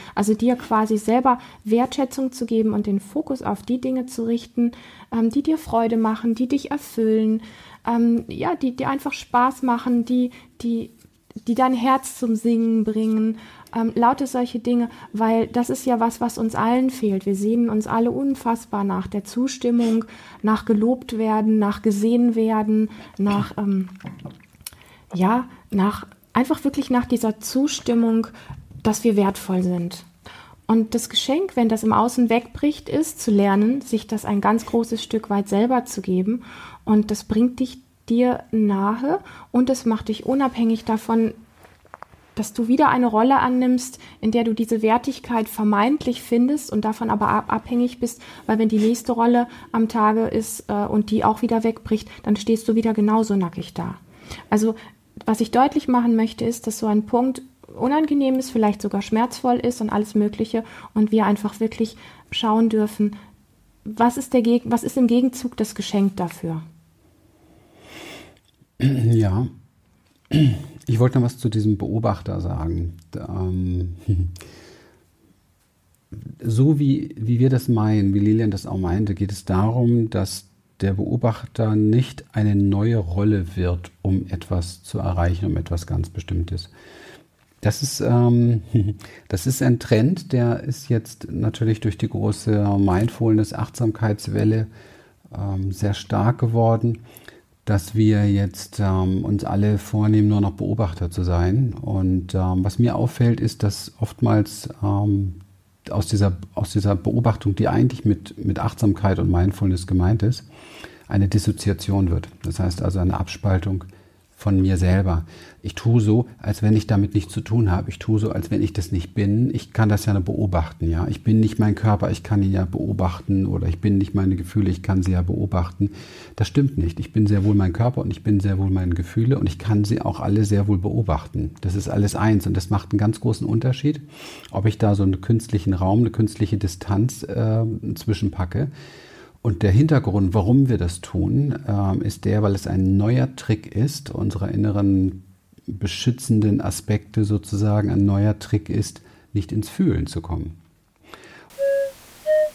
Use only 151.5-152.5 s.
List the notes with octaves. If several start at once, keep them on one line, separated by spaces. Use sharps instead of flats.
C#5
D#5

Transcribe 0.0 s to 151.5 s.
Also dir quasi selber Wertschätzung zu geben und den Fokus auf die Dinge zu richten, ähm, die dir Freude machen, die dich erfüllen, ähm, ja, die dir einfach Spaß machen, die, die, die dein Herz zum Singen bringen ähm, lauter solche Dinge, weil das ist ja was, was uns allen fehlt. Wir sehnen uns alle unfassbar nach der Zustimmung, nach gelobt werden, nach gesehen werden, nach, ähm, ja, nach, einfach wirklich nach dieser Zustimmung, dass wir wertvoll sind. Und das Geschenk, wenn das im Außen wegbricht, ist zu lernen, sich das ein ganz großes Stück weit selber zu geben. Und das bringt dich dir nahe und es macht dich unabhängig davon, dass du wieder eine Rolle annimmst, in der du diese Wertigkeit vermeintlich findest und davon aber abhängig bist, weil wenn die nächste Rolle am Tage ist äh, und die auch wieder wegbricht, dann stehst du wieder genauso nackig da. Also was ich deutlich machen möchte, ist, dass so ein Punkt unangenehm ist, vielleicht sogar schmerzvoll ist und alles Mögliche und wir einfach wirklich schauen dürfen, was ist, der was ist im Gegenzug das Geschenk dafür? Ja, ich wollte noch was zu diesem Beobachter sagen. Ähm, so wie, wie wir das meinen, wie Lilian das auch meinte, geht es darum, dass der Beobachter nicht eine neue Rolle wird, um etwas zu erreichen, um etwas ganz Bestimmtes. Das ist, ähm, das ist ein Trend, der ist jetzt natürlich durch die große Mindfulness-Achtsamkeitswelle ähm, sehr stark geworden, dass wir jetzt ähm, uns alle vornehmen, nur noch Beobachter zu sein. Und ähm, was mir auffällt, ist, dass oftmals ähm, aus, dieser, aus dieser Beobachtung, die eigentlich mit, mit Achtsamkeit und Mindfulness gemeint ist, eine Dissoziation wird. Das heißt also eine Abspaltung von mir selber. Ich tue so, als wenn ich damit nichts zu tun habe. Ich tue so, als wenn ich das nicht bin. Ich kann das ja beobachten, ja. Ich bin nicht mein Körper, ich kann ihn ja beobachten oder ich bin nicht meine Gefühle, ich kann sie ja beobachten. Das stimmt nicht. Ich bin sehr wohl mein Körper und ich bin sehr wohl meine Gefühle und ich kann sie auch alle sehr wohl beobachten. Das ist alles eins und das macht einen ganz großen Unterschied, ob ich da so einen künstlichen Raum, eine künstliche Distanz äh, zwischenpacke und der Hintergrund, warum wir das tun, äh, ist der, weil es ein neuer Trick ist, unserer inneren beschützenden Aspekte sozusagen ein neuer Trick ist, nicht ins Fühlen zu kommen.